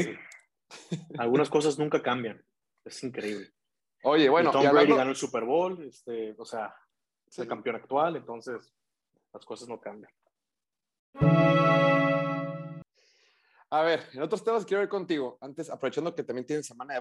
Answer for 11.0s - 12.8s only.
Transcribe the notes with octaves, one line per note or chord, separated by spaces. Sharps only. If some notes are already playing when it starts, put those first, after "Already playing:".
D3 E3 C#4 E5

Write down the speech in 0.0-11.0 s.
Sí. Algunas cosas nunca cambian. Es increíble. Oye, bueno. Y Tom Brady ganó el Super Bowl, este, o sea, es el campeón actual, entonces las cosas no cambian.